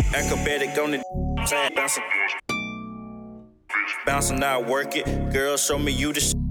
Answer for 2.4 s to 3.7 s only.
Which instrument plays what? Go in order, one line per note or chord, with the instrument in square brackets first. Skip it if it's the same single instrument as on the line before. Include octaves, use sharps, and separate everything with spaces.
[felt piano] B1 A3 [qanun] D6